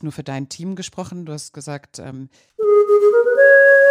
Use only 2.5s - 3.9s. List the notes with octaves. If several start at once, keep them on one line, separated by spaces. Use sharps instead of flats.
A4
G#4
G#4
G#4
A#4
B4
C#5